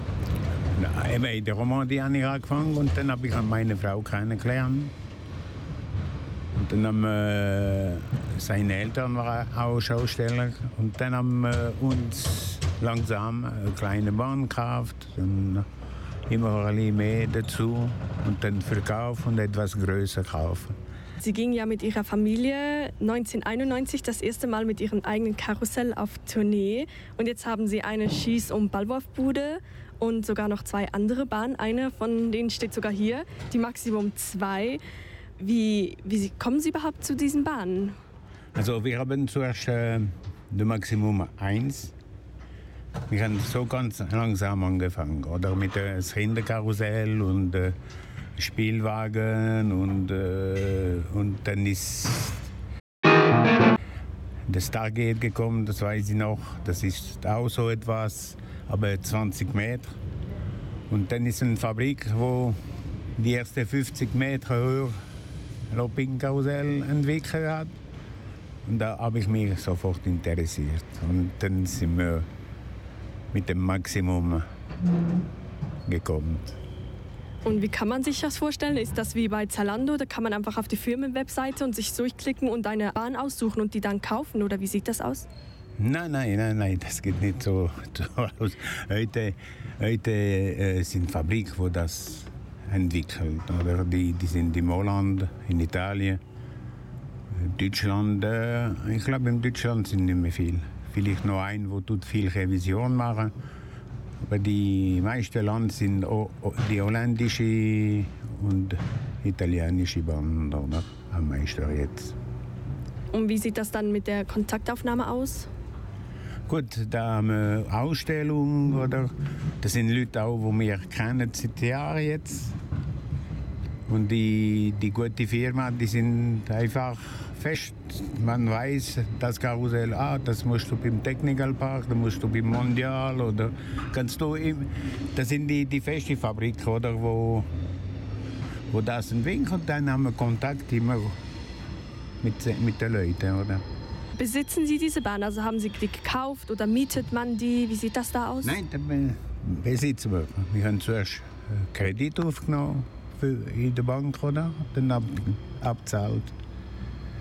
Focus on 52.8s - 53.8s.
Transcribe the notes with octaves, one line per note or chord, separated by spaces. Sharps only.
D#3 E3 F#4 G#4
A#2
A3 A#3
A#2 F3 F#3 A3 A#3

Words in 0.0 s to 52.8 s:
eben in der Romandie habe ich angefangen und dann habe ich meine Frau kennengelernt. Und dann haben äh, seine Eltern waren auch Schausteller und dann haben wir uns langsam eine kleine Bahn gekauft und immer ein bisschen mehr dazu und dann verkaufen und etwas größer kaufen. Sie ging ja mit ihrer Familie 1991 das erste Mal mit ihrem eigenen Karussell auf Tournee. Und jetzt haben sie eine Schieß- und Ballwurfbude und sogar noch zwei andere Bahnen. Eine von denen steht sogar hier, die Maximum 2. Wie, wie kommen Sie überhaupt zu diesen Bahnen? Also wir haben zuerst äh, die Maximum 1. Wir haben so ganz langsam angefangen, oder mit dem Kinderkarussell und äh, Spielwagen und, äh, und dann ist